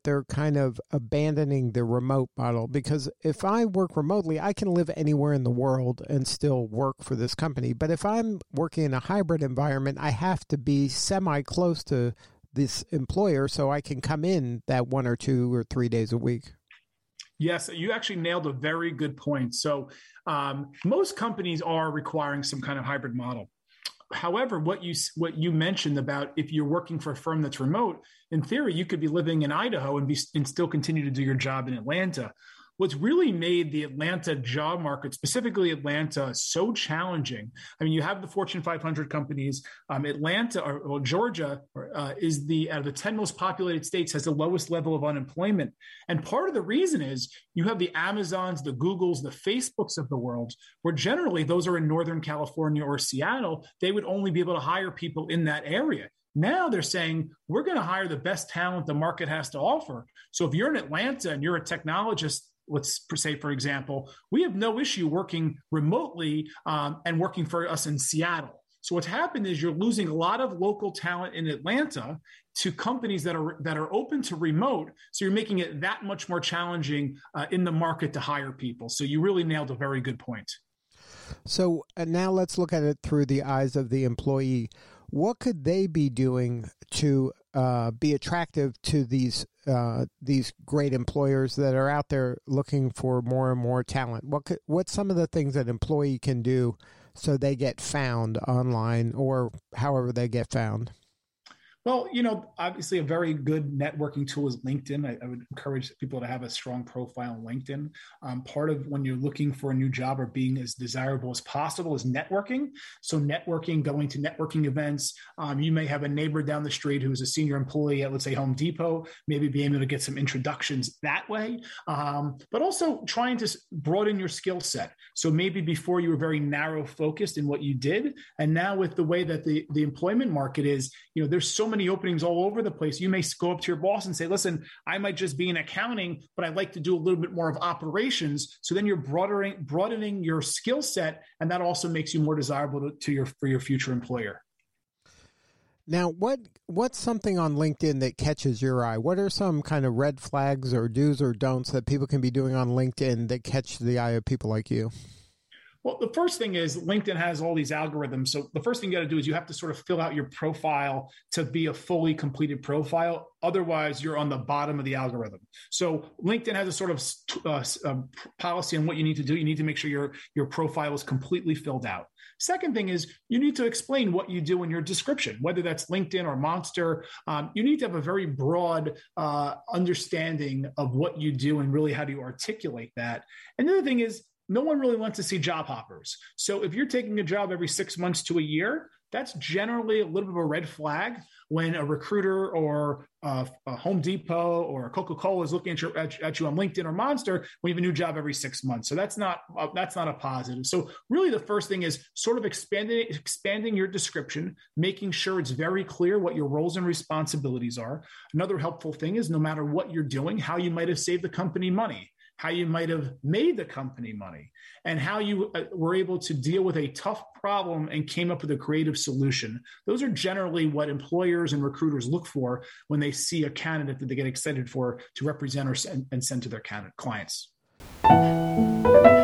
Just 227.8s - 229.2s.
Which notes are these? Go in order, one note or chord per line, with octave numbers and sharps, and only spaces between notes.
A5
E3 F#5
A3
B4
D5
B3 E5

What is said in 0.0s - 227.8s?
they're kind of abandoning the remote model? Because if I work remotely, I can live anywhere in the world and still work for this company. But if I'm working in a hybrid environment, I have to be semi close to this employer so I can come in that one or two or three days a week. Yes, you actually nailed a very good point. So, um, most companies are requiring some kind of hybrid model however what you what you mentioned about if you're working for a firm that's remote in theory you could be living in idaho and be and still continue to do your job in atlanta what's really made the Atlanta job market, specifically Atlanta, so challenging. I mean, you have the Fortune 500 companies. Um, Atlanta or, or Georgia uh, is the out of the 10 most populated states has the lowest level of unemployment, and part of the reason is you have the Amazons, the Googles, the Facebooks of the world, where generally those are in Northern California or Seattle. They would only be able to hire people in that area. Now they're saying we're going to hire the best talent the market has to offer. So if you're in Atlanta and you're a technologist let's say, for example, we have no issue working remotely um, and working for us in Seattle. So what's happened is you're losing a lot of local talent in Atlanta to companies that are that are open to remote. So you're making it that much more challenging uh, in the market to hire people. So you really nailed a very good point. So now let's look at it through the eyes of the employee. What could they be doing to uh, be attractive to these uh, these great employers that are out there looking for more and more talent? What could, what's some of the things that employee can do so they get found online or however they get found? Well, you know, obviously, a very good networking tool is LinkedIn. I, I would encourage people to have a strong profile on LinkedIn. Um, part of when you're looking for a new job or being as desirable as possible is networking. So, networking, going to networking events. Um, you may have a neighbor down the street who's a senior employee at, let's say, Home Depot, maybe be able to get some introductions that way. Um, but also trying to broaden your skill set. So, maybe before you were very narrow focused in what you did. And now, with the way that the, the employment market is, you know, there's so many many openings all over the place. You may go up to your boss and say, listen, I might just be in accounting, but I'd like to do a little bit more of operations. So then you're broadening, broadening your skill set. And that also makes you more desirable to, to your, for your future employer. Now, what what's something on LinkedIn that catches your eye? What are some kind of red flags or do's or don'ts that people can be doing on LinkedIn that catch the eye of people like you? Well, the first thing is LinkedIn has all these algorithms. So the first thing you got to do is you have to sort of fill out your profile to be a fully completed profile. Otherwise, you're on the bottom of the algorithm. So LinkedIn has a sort of uh, um, policy on what you need to do. You need to make sure your your profile is completely filled out. Second thing is you need to explain what you do in your description, whether that's LinkedIn or Monster. Um, you need to have a very broad uh, understanding of what you do and really how do you articulate that. And the other thing is no one really wants to see job hoppers. So if you're taking a job every six months to a year, that's generally a little bit of a red flag when a recruiter or a, a Home Depot or Coca Cola is looking at, your, at, at, you on LinkedIn or Monster when you have a new job every six months. So that's not uh, that's not a positive. So really, the first thing is sort of expanding expanding your description, making sure it's very clear what your roles and responsibilities are. Another helpful thing is no matter what you're doing, how you might have saved the company money how you might have made the company money, and how you uh, were able to deal with a tough problem and came up with a creative solution. Those are generally what employers and recruiters look for when they see a candidate that they get excited for to represent or send, and send to their clients.